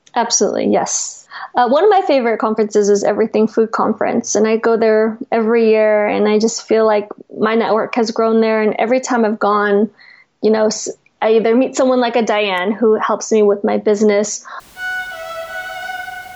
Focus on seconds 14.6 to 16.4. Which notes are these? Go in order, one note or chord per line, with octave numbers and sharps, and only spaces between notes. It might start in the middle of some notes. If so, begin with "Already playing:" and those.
F#5
E5
F#5